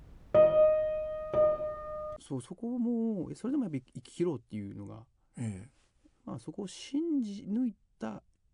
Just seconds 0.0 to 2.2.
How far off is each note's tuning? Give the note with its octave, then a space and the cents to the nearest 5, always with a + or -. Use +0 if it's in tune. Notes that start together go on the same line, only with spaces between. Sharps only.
D#5 -10
D#5 -35